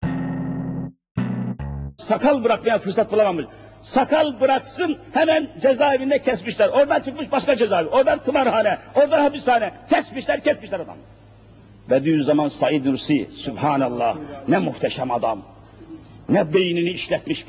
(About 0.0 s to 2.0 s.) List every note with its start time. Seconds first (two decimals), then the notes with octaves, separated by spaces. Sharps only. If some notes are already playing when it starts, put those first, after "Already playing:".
0.02 F1 E3 F#3 C4
1.17 B2 F#3 G3 A3
1.59 C#2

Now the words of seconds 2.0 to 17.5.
sakal bırakmaya fırsat bulamamış. Sakal bıraksın hemen cezaevinde kesmişler. Oradan çıkmış başka cezaevi. Oradan tımarhane, oradan hapishane. Kesmişler, kesmişler adam. Bediüzzaman Said Nursi, Subhanallah, ne muhteşem adam. Ne beynini işletmiş